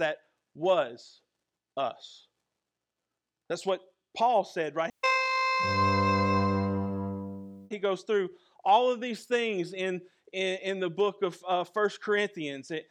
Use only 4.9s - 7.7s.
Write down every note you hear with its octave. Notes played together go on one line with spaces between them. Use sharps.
C5
G2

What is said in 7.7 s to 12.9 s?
He goes through all of these things in, in, in the book of uh, 1 Corinthians.